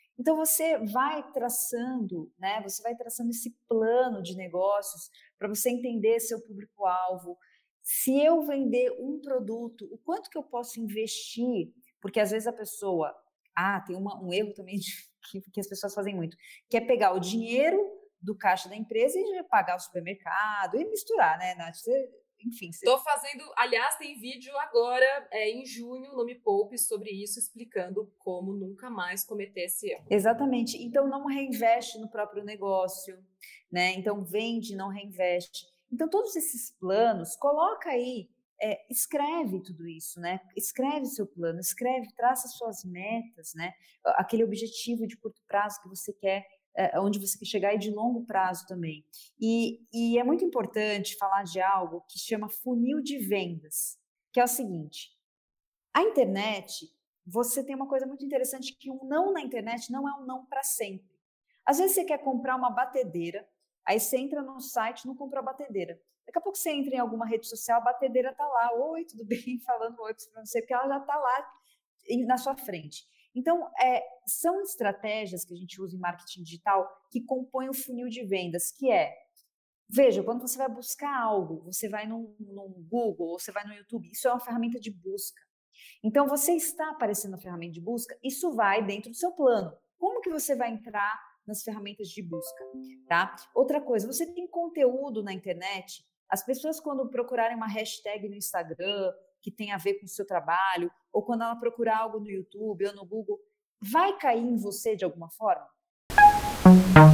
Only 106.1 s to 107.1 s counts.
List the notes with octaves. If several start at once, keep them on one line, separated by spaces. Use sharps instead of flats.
G#5
F#3
D#3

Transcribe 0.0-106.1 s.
Então você vai traçando, né? Você vai traçando esse plano de negócios para você entender seu público-alvo. Se eu vender um produto, o quanto que eu posso investir? Porque às vezes a pessoa, ah, tem uma, um erro também de, que, que as pessoas fazem muito, que é pegar o dinheiro do caixa da empresa e pagar o supermercado e misturar, né, Nath? Você enfim. Você... Tô fazendo, aliás, tem vídeo agora, é, em junho, no Me Poupe, sobre isso, explicando como nunca mais cometer esse erro. Exatamente. Então, não reinveste no próprio negócio, né? Então, vende, não reinveste. Então, todos esses planos, coloca aí, é, escreve tudo isso, né? Escreve seu plano, escreve, traça suas metas, né? Aquele objetivo de curto prazo que você quer é, onde você quer chegar e de longo prazo também. E, e é muito importante falar de algo que chama funil de vendas, que é o seguinte: a internet, você tem uma coisa muito interessante que um não na internet não é um não para sempre. Às vezes você quer comprar uma batedeira, aí você entra no site não comprou a batedeira. Daqui a pouco você entra em alguma rede social, a batedeira está lá. Oi, tudo bem? Falando oi para você, porque ela já está lá na sua frente. Então, é, são estratégias que a gente usa em marketing digital que compõem o funil de vendas, que é, veja, quando você vai buscar algo, você vai no, no Google ou você vai no YouTube, isso é uma ferramenta de busca. Então, você está aparecendo na ferramenta de busca, isso vai dentro do seu plano. Como que você vai entrar nas ferramentas de busca, tá? Outra coisa, você tem conteúdo na internet, as pessoas quando procurarem uma hashtag no Instagram que tem a ver com o seu trabalho, ou quando ela procurar algo no YouTube ou no Google, vai cair em você de alguma forma?